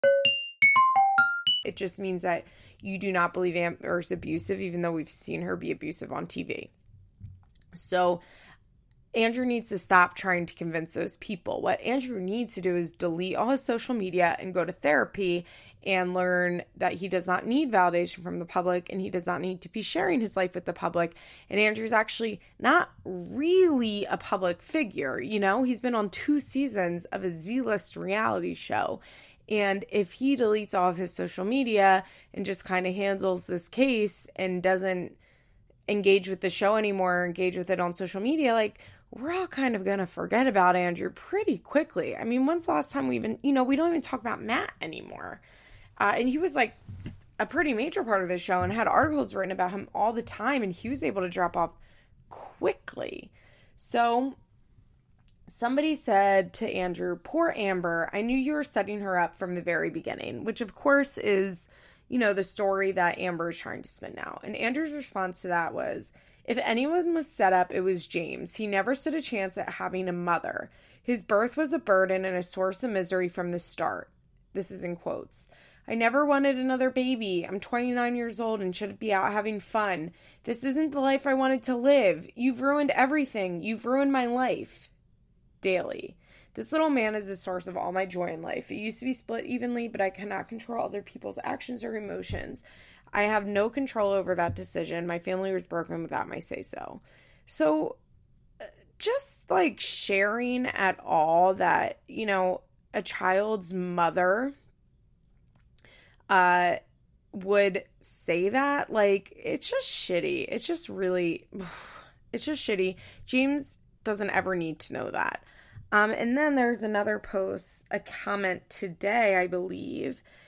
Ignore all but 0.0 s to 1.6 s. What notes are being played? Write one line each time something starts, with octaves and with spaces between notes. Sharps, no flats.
C#5
F7
C#7
C6
G5
F6
F#7